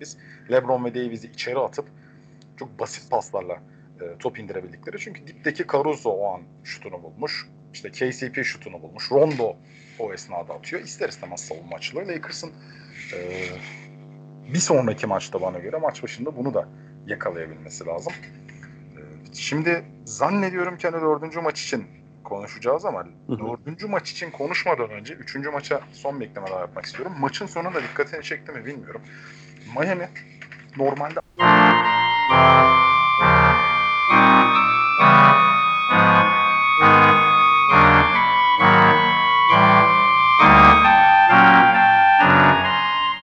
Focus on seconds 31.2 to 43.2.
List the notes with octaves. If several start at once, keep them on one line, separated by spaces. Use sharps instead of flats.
A#2 F3 A3 D4 A#5 C6
A#5 C6
F2 C3 E3 C6 D6
D#2 C#3 F3
A#2 G3 C4 D#4 C#6 D#6
D6 E6
C#3 E3 G3 B3 C#6 D#6
G#2 F3 G#3 B3
G#2 D#3 G#3 B3 D#4
D#2 C#3 F#3 A#3 D4 C6 D6
B5 C#6
G#2 D#3 F#3 A#3 B5 C#6
A2 E3 G3 C6 D6
D2 D3 G3 A#3 D#4 C#6 D#6
G5 A5
A#2 F#3 A#3 C#4 F5 G5
G5 A5
F#2 C#3 F#3 B3 D4 G#5 A#5
A#5 C6